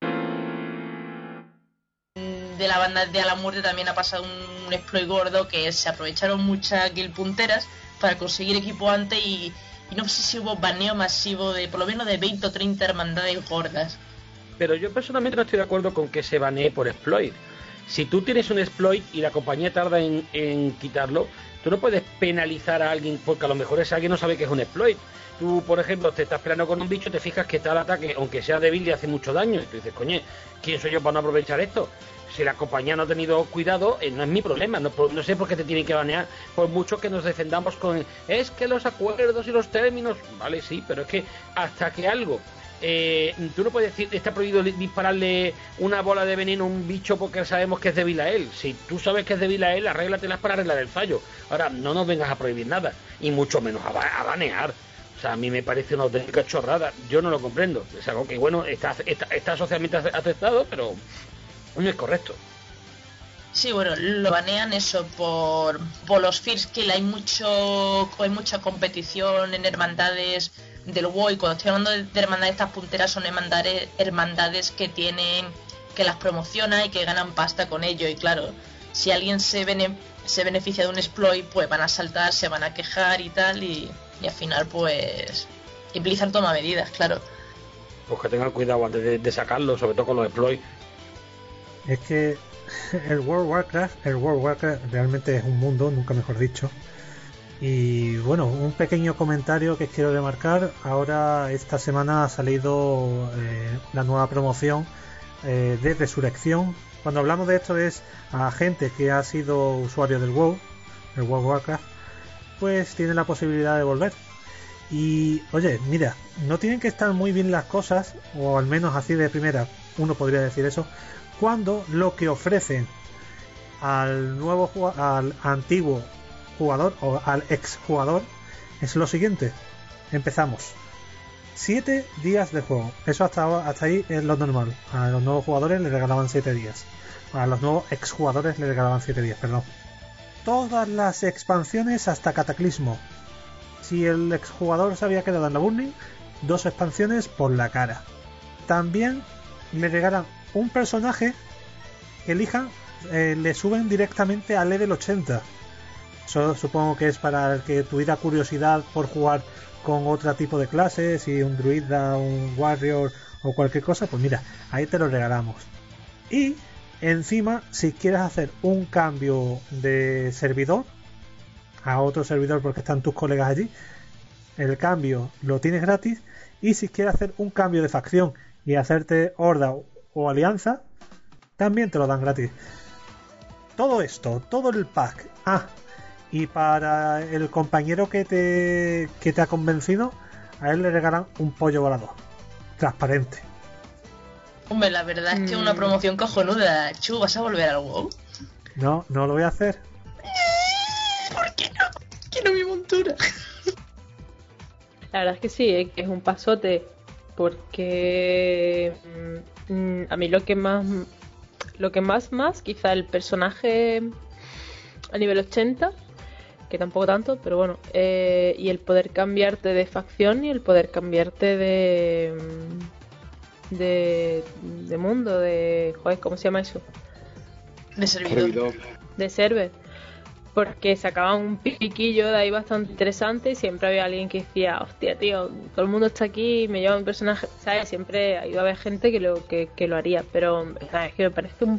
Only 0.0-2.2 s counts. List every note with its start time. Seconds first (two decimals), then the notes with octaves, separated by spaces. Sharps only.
0.02 E3 A3 A#3 C4 C#4 F4